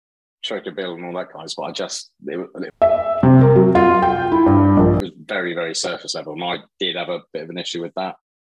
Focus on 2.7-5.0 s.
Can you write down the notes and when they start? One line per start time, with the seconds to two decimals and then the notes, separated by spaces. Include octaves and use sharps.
2.82 E5
3.23 C3
3.41 A#4
3.56 F#3
3.75 F4
4.02 G5
4.32 E4
4.46 G2
4.77 A#1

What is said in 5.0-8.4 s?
was very very surface level, and I did have a bit of an issue with that.